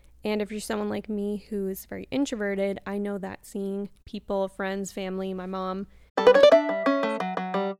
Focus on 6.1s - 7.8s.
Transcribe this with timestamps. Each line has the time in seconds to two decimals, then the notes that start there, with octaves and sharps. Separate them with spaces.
6.17 G3 A4
6.27 B4
6.34 D4 C#5
6.43 D5
6.52 D4 E5
6.69 G3
6.86 C#4
7.03 A3
7.20 F#3
7.37 F#3
7.54 G3